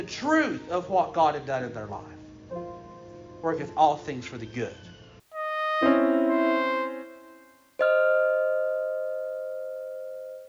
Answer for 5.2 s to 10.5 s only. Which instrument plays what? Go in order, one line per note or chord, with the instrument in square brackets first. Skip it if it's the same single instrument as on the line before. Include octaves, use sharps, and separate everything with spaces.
[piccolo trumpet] D#5
[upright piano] C4 C#4 [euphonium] E4
[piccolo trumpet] C5
[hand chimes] C5 D#5 F6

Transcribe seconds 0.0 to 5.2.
truth of what God had done in their life. Worketh all things for the good